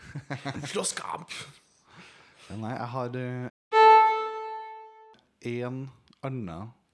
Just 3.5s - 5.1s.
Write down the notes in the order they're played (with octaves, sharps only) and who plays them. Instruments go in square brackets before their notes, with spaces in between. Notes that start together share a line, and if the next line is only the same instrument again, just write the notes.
[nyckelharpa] A4